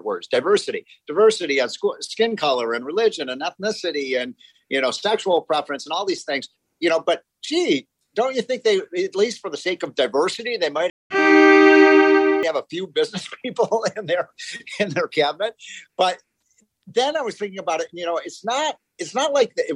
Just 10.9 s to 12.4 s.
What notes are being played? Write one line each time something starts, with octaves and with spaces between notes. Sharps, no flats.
D#4 G4